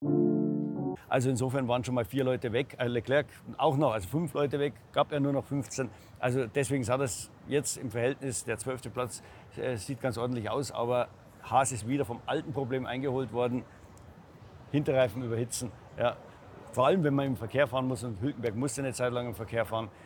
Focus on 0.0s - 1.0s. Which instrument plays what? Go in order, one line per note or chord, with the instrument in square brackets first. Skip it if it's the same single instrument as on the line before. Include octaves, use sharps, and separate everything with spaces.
[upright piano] D3 F3 A3 F4
C#3 F#3 C#4 F#4